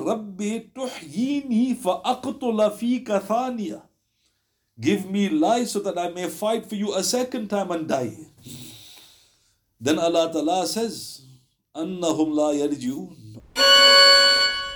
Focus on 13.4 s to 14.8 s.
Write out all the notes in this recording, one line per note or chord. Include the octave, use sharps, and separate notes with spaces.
C#5 F#6